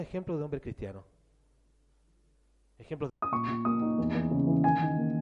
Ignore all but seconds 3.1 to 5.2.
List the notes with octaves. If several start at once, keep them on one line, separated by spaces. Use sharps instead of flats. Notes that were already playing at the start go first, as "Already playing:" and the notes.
D#6
A#2 C#6
A#2
A#3 D#6
D#4
E2
E2
C#3
E3
D#3 G#5
D#3
A#3